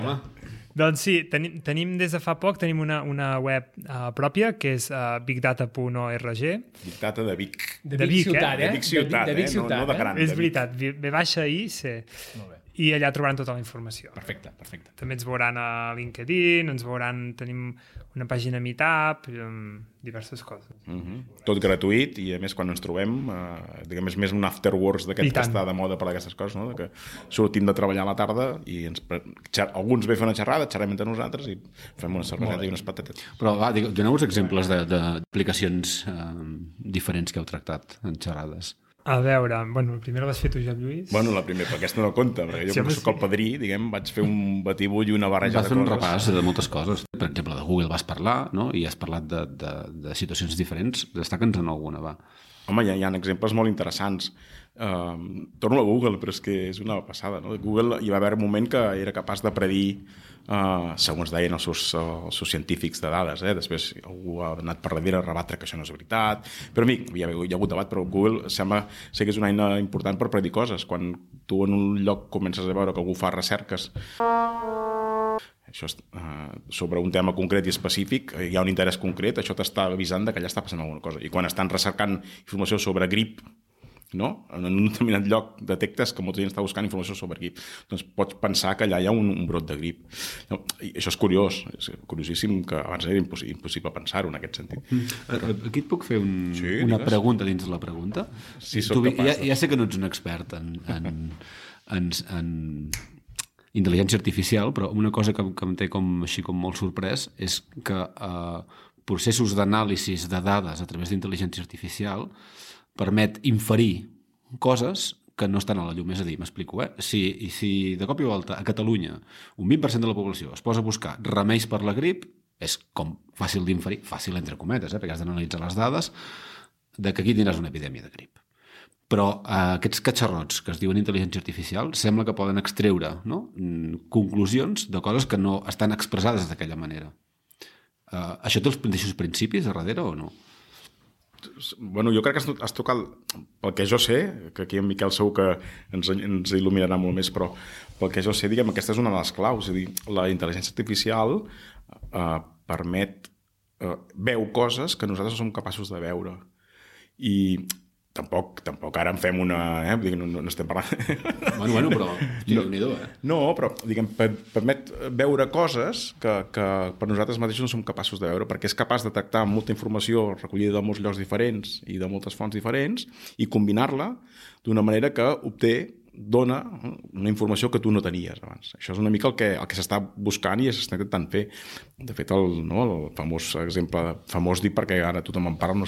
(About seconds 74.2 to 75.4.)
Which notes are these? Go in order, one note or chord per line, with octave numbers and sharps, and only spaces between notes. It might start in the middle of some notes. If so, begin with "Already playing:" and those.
Already playing: A#3
A3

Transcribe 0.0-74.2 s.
Home, Doncs sí, tenim, tenim des de fa poc tenim una, una web uh, pròpia que és uh, bigdata.org Big Data de Vic. De, De Vic, Vic, eh? ciutat, eh? De Vic ciutat, de, Vic eh? No- ciutat, no de eh? gran. és de Vic. veritat, ve, ve baixa i C Molt bé. I allà trobaran tota la informació Perfecte, perfecte. també ens veuran a LinkedIn ens veuran, tenim una pàgina Meetup um, diverses coses Mm -hmm. Tot gratuït i a més quan ens trobem eh, diguem, és més un afterworks d'aquest que està de moda per aquestes coses no? de que sortim de treballar a la tarda i ens, pre- xer, alguns ve a fer una xerrada xerrem entre nosaltres i fem una cerveseta i unes patates però va, digue- doneu-vos exemples de- de- d'aplicacions eh, diferents que heu tractat en xerrades. A veure, bueno, el primer l'has fet tu, Joan Lluís Bueno, la primera, perquè aquesta no compta, perquè jo Sí, com soc el sí. padrí, diguem, vaig fer un batibull i una barreja Vas de fer un coses. repàs de moltes coses. Per exemple, de Google vas parlar, no? I has parlat de, de, de situacions diferents. Destaca'ns en alguna, va. Home, hi ha, hi ha exemples molt interessants. Um, torno a Google, però és que és una passada. No? Google hi va haver un moment que era capaç de predir, uh, segons deien els seus, els seus científics de dades. Eh? Després algú ha anat per darrere a rebatre que això no és veritat. Però a mi, hi ha, hi ha hagut debat, però Google sembla ser que és una eina important per predir coses. Quan tu en un lloc comences a veure que algú fa recerques